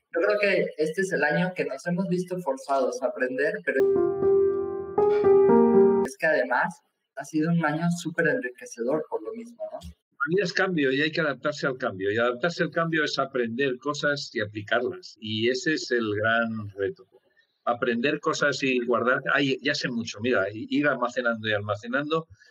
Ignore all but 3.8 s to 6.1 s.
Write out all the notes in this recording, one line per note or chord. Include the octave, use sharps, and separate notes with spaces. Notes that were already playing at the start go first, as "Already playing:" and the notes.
Already playing: G4
F4
G4
G#4
G4
A#3
G3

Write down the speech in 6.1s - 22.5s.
es que además ha sido un año súper enriquecedor por lo mismo, ¿no? A mí es cambio y hay que adaptarse al cambio. Y adaptarse al cambio es aprender cosas y aplicarlas. Y ese es el gran reto. Aprender cosas y guardar. Ay, ya sé mucho, mira, ir almacenando y almacenando